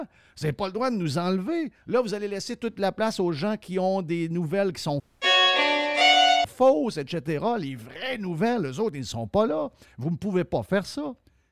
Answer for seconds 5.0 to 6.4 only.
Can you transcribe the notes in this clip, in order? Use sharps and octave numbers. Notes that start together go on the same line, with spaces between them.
F#4 C#5
D4
F5 F#5